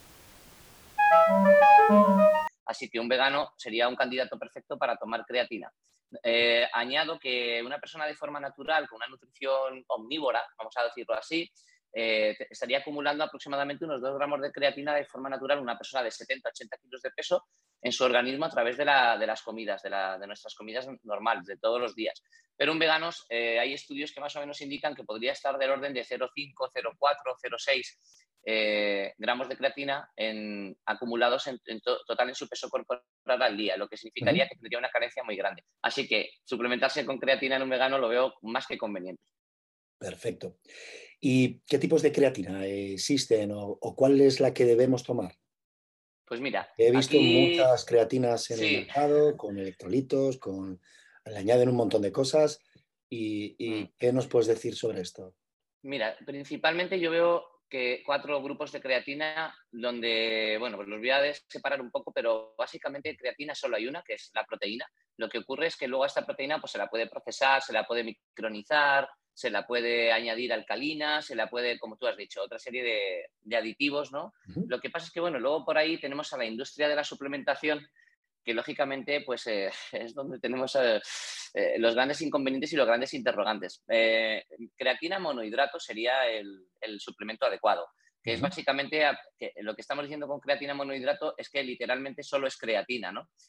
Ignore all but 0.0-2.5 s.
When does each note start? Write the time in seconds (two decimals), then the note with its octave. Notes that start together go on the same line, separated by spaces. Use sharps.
0.99 G#5
1.11 E5
1.29 G3
1.45 D5
1.61 G#5
1.78 A4
1.89 G#3
2.03 G3
2.17 D#5
2.34 A#5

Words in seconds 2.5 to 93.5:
Así que un vegano sería un candidato perfecto para tomar creatina. Eh, añado que una persona de forma natural, con una nutrición omnívora, vamos a decirlo así, eh, estaría acumulando aproximadamente unos 2 gramos de creatina de forma natural, una persona de 70-80 kilos de peso en su organismo a través de, las comidas, de, nuestras comidas normales, de todos los días. Pero en veganos eh, hay estudios que más o menos indican que podría estar del orden de 0,5, 0,4, 0,6 gramos de creatina en, acumulados en, total en su peso corporal al día, lo que significaría que tendría una carencia muy grande. Así que suplementarse con creatina en un vegano lo veo más que conveniente. Perfecto. ¿Y qué tipos de creatina existen o, cuál es la que debemos tomar? Pues mira. He visto muchas creatinas en el mercado con electrolitos, con le añaden un montón de cosas. ¿Y, mm. qué nos puedes decir sobre esto? Mira, principalmente yo veo que cuatro grupos de creatina donde, bueno, pues los voy a separar un poco, pero básicamente creatina solo hay una, que es la proteína. Lo que ocurre es que luego a esta proteína pues se la puede procesar, se la puede micronizar, se la puede añadir alcalina, se la puede, como tú has dicho, otra serie de, aditivos, ¿no? Lo que pasa es que, bueno, luego por ahí tenemos a la industria de la suplementación que lógicamente pues, eh, es donde tenemos eh, eh, los grandes inconvenientes y los grandes interrogantes. creatina monohidrato sería el, suplemento adecuado, que es básicamente lo que estamos diciendo con creatina monohidrato es que literalmente solo es creatina, ¿no?